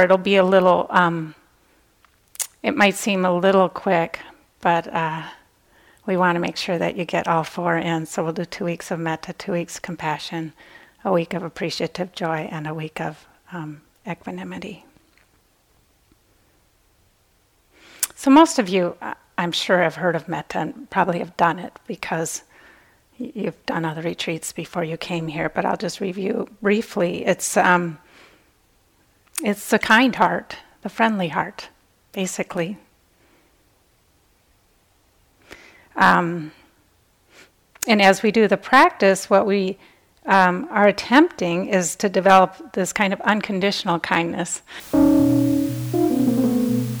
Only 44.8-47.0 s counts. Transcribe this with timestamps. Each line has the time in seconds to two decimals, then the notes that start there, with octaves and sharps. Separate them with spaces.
44.93 E2 C#4 D#4
45.19 B2
45.43 E2
45.69 B2
45.94 C2 D#4 F4
46.10 B3 C#4
46.19 B2
46.27 A#3 C4
46.38 C4
46.43 C2 A3 B3
46.68 B2